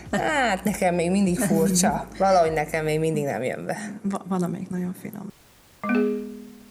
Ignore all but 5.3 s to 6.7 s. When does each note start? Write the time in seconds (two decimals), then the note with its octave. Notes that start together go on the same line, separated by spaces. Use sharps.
5.84 G#3
5.89 B3
5.95 G#4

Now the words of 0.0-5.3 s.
Hát nekem még mindig furcsa. Valahogy nekem még mindig nem jön be. Va- van, amelyik nagyon finom.